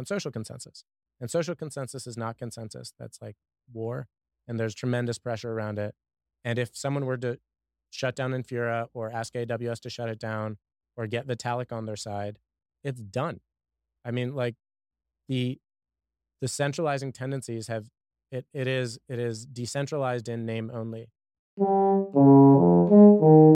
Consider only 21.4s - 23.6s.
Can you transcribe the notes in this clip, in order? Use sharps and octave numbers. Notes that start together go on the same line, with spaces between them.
G3
C#3
F2
G#3
D#3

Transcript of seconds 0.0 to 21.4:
on social consensus. And social consensus is not consensus. That's like war. And there's tremendous pressure around it. And if someone were to shut down Infura or ask AWS to shut it down or get Vitalik on their side, it's done. I mean, like the the centralizing tendencies have it it is it is decentralized in name only.